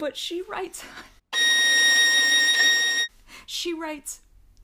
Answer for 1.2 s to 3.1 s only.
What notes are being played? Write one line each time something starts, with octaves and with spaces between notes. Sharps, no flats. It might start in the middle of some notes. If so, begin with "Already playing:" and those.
A#6
A#6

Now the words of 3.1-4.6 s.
she writes,